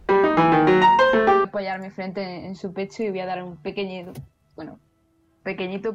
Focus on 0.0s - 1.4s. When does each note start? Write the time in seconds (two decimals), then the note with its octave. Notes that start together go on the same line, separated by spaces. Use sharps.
0.09 G3
0.24 D#4
0.37 E3
0.52 D#3
0.67 F#3
0.82 A#5
0.99 C5
1.13 A3
1.27 G4